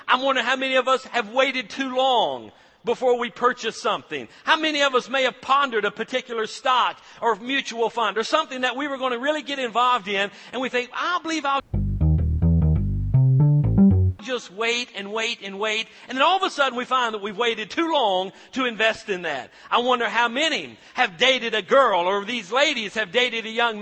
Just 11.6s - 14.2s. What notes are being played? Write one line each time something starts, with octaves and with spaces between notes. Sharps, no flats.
G1
D#2
D#1
E2
D#2
G1
C3
D3
A1
G3
F#2